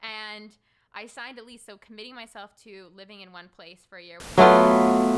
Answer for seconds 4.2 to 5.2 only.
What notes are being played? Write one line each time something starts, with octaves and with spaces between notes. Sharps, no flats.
F#3 A3 B3 F4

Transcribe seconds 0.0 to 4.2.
And I signed a lease, so committing myself to living in one place for a year